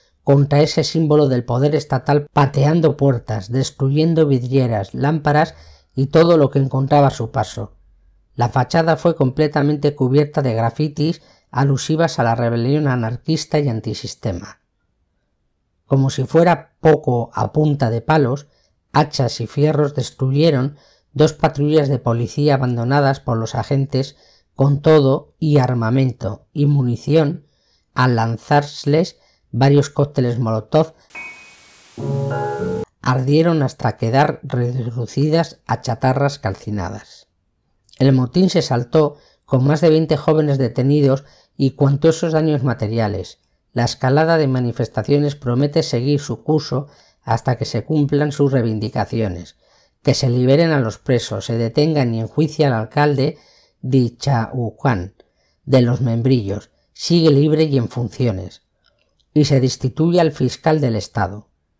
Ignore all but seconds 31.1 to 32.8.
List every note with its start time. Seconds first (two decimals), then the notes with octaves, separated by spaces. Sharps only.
31.15 C#7 D#7
31.97 A#2 C#3 C#4
32.30 G#4 B4 D5 G#5 F6 F#6
32.59 D1 F#2 A4 F#6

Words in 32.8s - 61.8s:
ardieron hasta quedar reducidas a chatarras calcinadas. El motín se saltó con más de veinte jóvenes detenidos y cuantosos daños materiales. La escalada de manifestaciones promete seguir su curso hasta que se cumplan sus reivindicaciones, que se liberen a los presos, se detengan y enjuicie al alcalde Dichahucan de los membrillos, sigue libre y en funciones, y se destituye al fiscal del Estado.